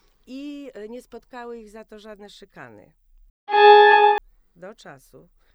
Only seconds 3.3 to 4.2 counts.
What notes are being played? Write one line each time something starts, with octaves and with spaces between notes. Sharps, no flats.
G#4 A5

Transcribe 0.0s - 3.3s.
i e, nie spotkały ich za to żadne szykany